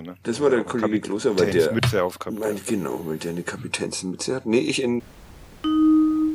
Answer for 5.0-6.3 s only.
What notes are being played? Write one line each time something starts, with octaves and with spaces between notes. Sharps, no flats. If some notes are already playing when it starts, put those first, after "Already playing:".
D#4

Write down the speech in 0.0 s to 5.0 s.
ne? Das war der Kollege Gloser, weil der Mütze aufgehabt weil, Genau, weil der eine Kapitänsmütze hat. Nee, ich in